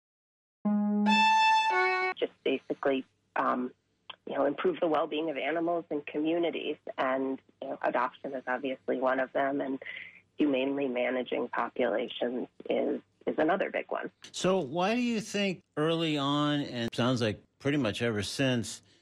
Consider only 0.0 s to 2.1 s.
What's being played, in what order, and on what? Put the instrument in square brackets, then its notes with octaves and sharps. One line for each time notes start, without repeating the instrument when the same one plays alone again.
[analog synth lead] G#3
[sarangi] A5
[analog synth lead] A6
[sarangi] F#4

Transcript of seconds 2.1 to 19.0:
just basically, um, you know, improve the well-being of animals and communities. And you know, adoption is obviously one of them, and humanely managing populations is is another big one. So, why do you think early on, and sounds like pretty much ever since,